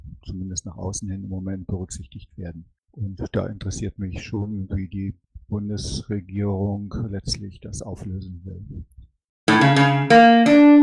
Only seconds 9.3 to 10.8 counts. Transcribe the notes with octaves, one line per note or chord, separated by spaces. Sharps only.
A2
C#3
C#3
A#3
D4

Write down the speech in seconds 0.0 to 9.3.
zumindest nach außen hin im Moment, berücksichtigt werden. Und da interessiert mich schon, wie die Bundesregierung letztlich das auflösen will.